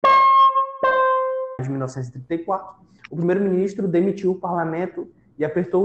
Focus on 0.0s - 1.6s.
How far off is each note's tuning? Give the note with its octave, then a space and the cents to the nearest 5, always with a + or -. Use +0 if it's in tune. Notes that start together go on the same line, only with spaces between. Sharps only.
C5 +45
C5 -5